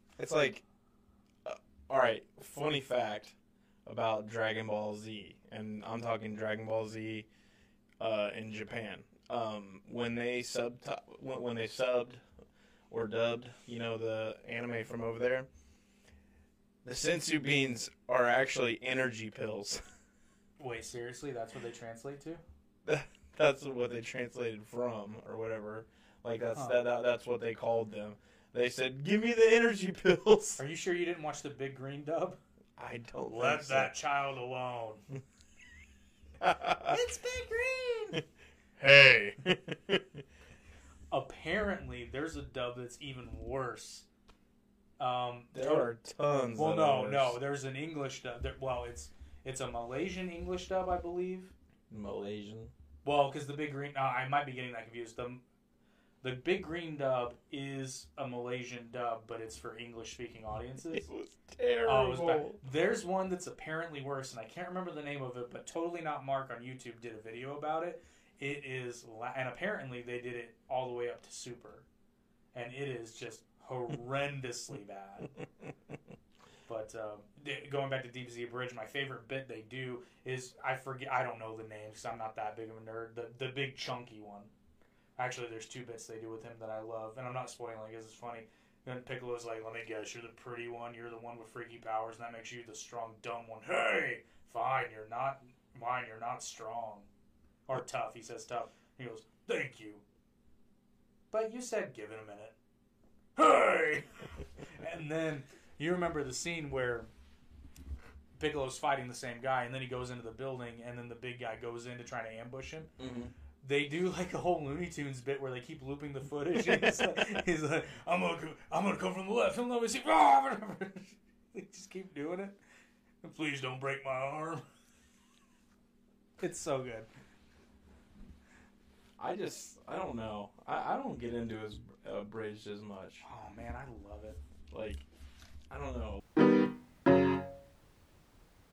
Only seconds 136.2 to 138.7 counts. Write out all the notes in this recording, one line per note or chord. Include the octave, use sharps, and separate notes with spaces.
D#3 G3 B3
F#2 C#3 F#3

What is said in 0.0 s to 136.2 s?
It's like, uh, all right. Funny fact about Dragon Ball Z, and I'm talking Dragon Ball Z uh, in Japan. Um, when they sub when, when they subbed or dubbed, you know, the anime from over there, the senzu beans are actually energy pills. Wait, seriously? That's what they translate to? that's what they translated from or whatever. Like that's Huh. that, that that's what they called them. They said, "Give me the energy pills." Are you sure you didn't watch the Big Green dub? I don't Let think so. that child alone. it's Big Green. hey. Apparently, there's a dub that's even worse. Um, there are tons. Well, that no, are worse. no. There's an English dub. There, well, it's it's a Malaysian English dub, I believe. Malaysian. Well, because the Big Green, uh, I might be getting that confused. The the Big Green dub is a Malaysian dub, but it's for English speaking audiences. It was terrible. Oh, it was bad. There's one that's apparently worse, and I can't remember the name of it, but totally not Mark on YouTube did a video about it. It is, and apparently they did it all the way up to super, and it is just horrendously bad. But um, going back to DBZ Bridge, my favorite bit they do is I forget I don't know the names because I'm not that big of a nerd. The the big chunky one. Actually, there's two bits they do with him that I love, and I'm not spoiling because it's funny. Then Piccolo's like, "Let me guess, you're the pretty one. You're the one with freaky powers, and that makes you the strong, dumb one." Hey, fine, you're not mine. You're not strong or tough. He says tough. He goes, "Thank you." But you said, "Give it a minute." Hey, and then you remember the scene where Piccolo's fighting the same guy, and then he goes into the building, and then the big guy goes in to try to ambush him. hmm They do like a whole Looney Tunes bit where they keep looping the footage. And he's, like, he's like, "I'm gonna, go, I'm gonna come from the left, let me see." they just keep doing it. And please don't break my arm. It's so good. I just, I don't know. I, I don't get into his uh, bridge as much. Oh man, I love it. Like, I don't know.